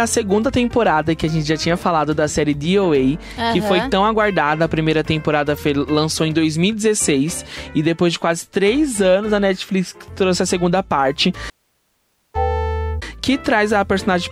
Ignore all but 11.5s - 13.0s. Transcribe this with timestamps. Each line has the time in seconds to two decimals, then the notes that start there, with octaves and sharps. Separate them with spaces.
12.35 D#2 A4 B4 G5 A5